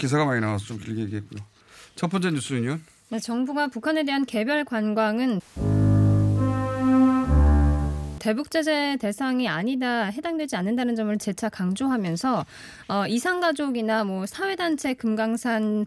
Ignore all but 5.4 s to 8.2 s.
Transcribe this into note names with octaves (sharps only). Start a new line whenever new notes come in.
G#1
C4
D2